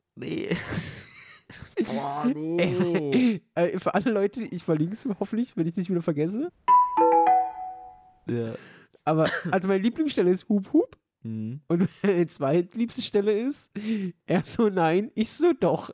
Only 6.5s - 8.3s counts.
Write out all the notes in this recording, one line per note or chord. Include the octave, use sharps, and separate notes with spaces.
B5
E4 B4 A5
G#5
F#5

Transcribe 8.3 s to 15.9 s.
ja. Aber, also meine Lieblingsstelle ist Hup Hup. Mhm. Und meine zweitliebste Stelle ist, er so nein, ich so doch.